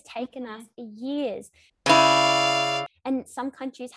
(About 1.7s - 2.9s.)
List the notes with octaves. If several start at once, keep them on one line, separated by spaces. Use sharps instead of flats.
C#3 E4 D5 F5